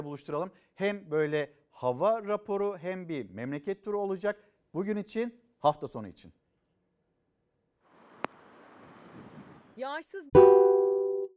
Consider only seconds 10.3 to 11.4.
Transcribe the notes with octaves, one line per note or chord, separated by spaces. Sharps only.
F#4 G4 B4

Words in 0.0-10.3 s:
buluşturalım. Hem böyle hava raporu hem bir memleket turu olacak. Bugün için hafta sonu için. Yağışsız